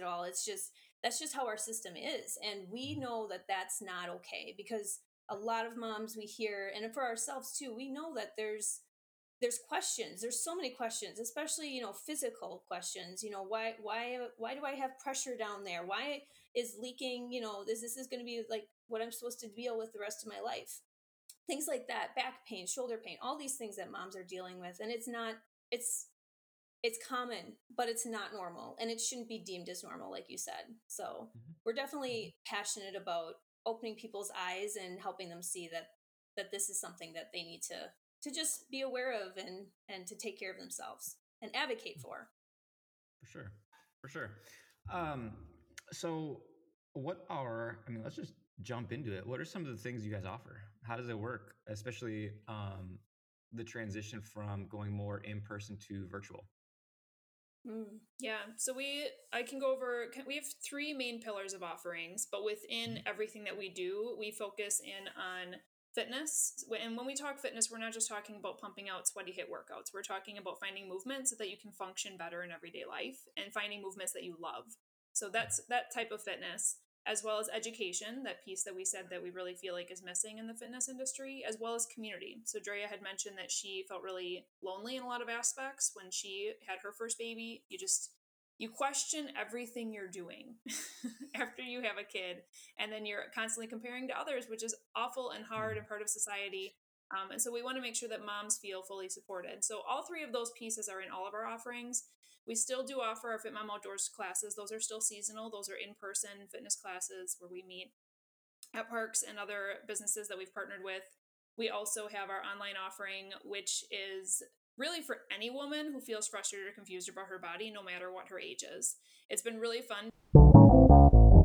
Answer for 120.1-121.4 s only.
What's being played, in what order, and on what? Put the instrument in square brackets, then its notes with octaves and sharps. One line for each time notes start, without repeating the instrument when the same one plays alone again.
[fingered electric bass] B1 D3
A2 D#3 G3 C#4
A1 C4
C#2
A1
F1 D#2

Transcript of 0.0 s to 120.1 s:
all. It's just that's just how our system is. And we mm-hmm. know that that's not okay because a lot of moms we hear and for ourselves too we know that there's there's questions. There's so many questions especially you know physical questions. You know why why why do i have pressure down there? Why is leaking you know this this is going to be like what i'm supposed to deal with the rest of my life? Things like that back pain shoulder pain all these things that moms are dealing with. And it's not it's it's common but it's not normal and it shouldn't be deemed as normal like you said. So mm-hmm. we're definitely mm-hmm. passionate about opening people's eyes and helping them see that that this is something that they need to to just be aware of and and to take care of themselves and advocate mm-hmm. for. For sure. For sure. Um so what are i mean let's just jump into it. What are some of the things you guys offer? How does it work? Especially um the transition from going more in person to virtual? Mm. Yeah, so we I can go over we have three main pillars of offerings, but within mm. everything that we do, we focus in on fitness. And when we talk fitness, we're not just talking about pumping out sweaty HIIT workouts. We're talking about finding movements so that you can function better in everyday life and finding movements that you love. So that's that type of fitness as well as education, that piece that we said that we really feel like is missing in the fitness industry, as well as community. So Drea had mentioned that she felt really lonely in a lot of aspects when she had her first baby. You just you question everything you're doing after you have a kid and then you're constantly comparing to others which is awful and hard mm-hmm. and part of society um, and so we want to make sure that moms feel fully supported so all three of those pieces are in all of our offerings we still do offer our Fit Mom Outdoors classes. Those are still seasonal. Those are in-person fitness classes where we meet at parks and other businesses that we've partnered with. We also have our online offering, which is really for any woman who feels frustrated or confused about her body, no matter what her age is. It's been really fun